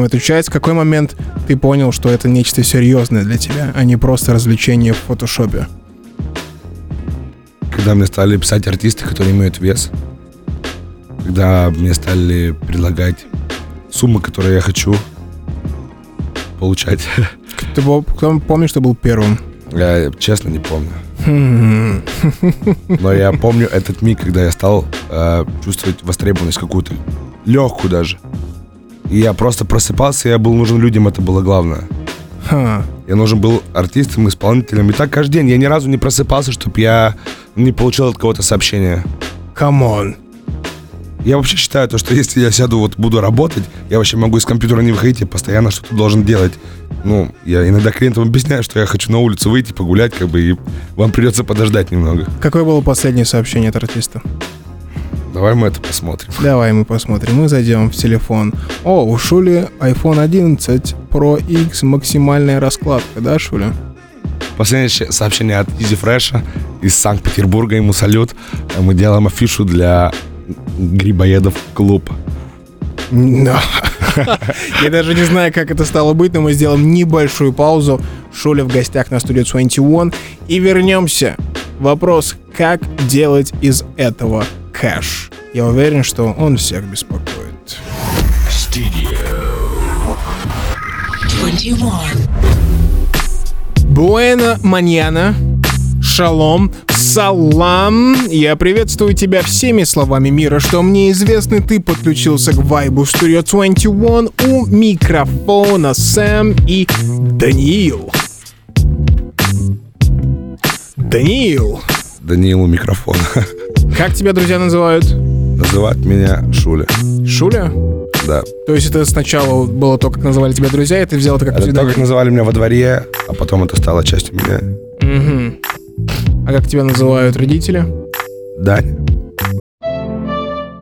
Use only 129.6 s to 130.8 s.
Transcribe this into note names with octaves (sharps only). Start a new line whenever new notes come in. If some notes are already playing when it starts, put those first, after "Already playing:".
D2 C3 F3 A3 E5
D5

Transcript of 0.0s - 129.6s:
эту часть. В какой момент ты понял, что это нечто серьезное для тебя, а не просто развлечение в фотошопе? Когда мне стали писать артисты, которые имеют вес, когда мне стали предлагать суммы, которые я хочу получать, Ты был- помнишь, что был первым? Я честно не помню. Хм. Но я помню этот миг, когда я стал э, чувствовать востребованность какую-то, легкую даже. И я просто просыпался, я был нужен людям, это было главное. Ха. Я нужен был артистам, исполнителям. И так каждый день. Я ни разу не просыпался, чтобы я не получил от кого-то сообщения. On. Я вообще считаю, то, что если я сяду, вот буду работать, я вообще могу из компьютера не выходить, я постоянно что-то должен делать. Ну, я иногда клиентам объясняю, что я хочу на улицу выйти, погулять, как бы, и вам придется подождать немного. Какое было последнее сообщение от артиста? Давай мы это посмотрим. Давай мы посмотрим. Мы зайдем в телефон. О, у Шули iPhone 11 Pro X максимальная раскладка, да, Шуля? Последнее сообщение от Изи Фреша из Санкт-Петербурга. Ему салют. Мы делаем афишу для Грибоедов клуб. Да. Я даже не знаю, как это стало быть, но мы сделаем небольшую паузу. Шуля в гостях на студии 21. И вернемся. Вопрос, как делать из этого кэш? Я уверен, что он всех беспокоит. Studio 21. Буэна маньяна. Шалом, салам. Я приветствую тебя всеми словами мира, что мне известны. Ты подключился к Вайбу Studio 21 у микрофона Сэм и Даниил. Даниил, Даниилу микрофон. как тебя друзья называют? Называют меня Шуля. Шуля? Да. То есть это сначала было то, как называли тебя друзья, и ты взял это как Это то, как называли меня во дворе, а потом это стало частью меня. Мгм. А как тебя называют родители? Даня.